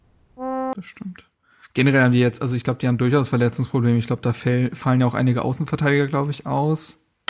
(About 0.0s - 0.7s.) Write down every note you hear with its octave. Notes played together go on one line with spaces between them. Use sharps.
C4